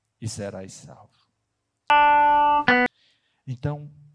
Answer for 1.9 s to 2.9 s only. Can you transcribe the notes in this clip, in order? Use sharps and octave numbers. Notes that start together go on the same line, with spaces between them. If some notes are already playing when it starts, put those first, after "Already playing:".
Already playing: D4
B3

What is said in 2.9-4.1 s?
Então,